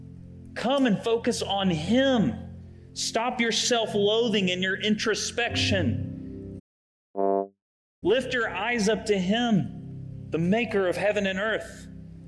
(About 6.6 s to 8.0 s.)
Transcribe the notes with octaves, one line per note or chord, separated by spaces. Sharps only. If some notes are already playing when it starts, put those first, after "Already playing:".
G2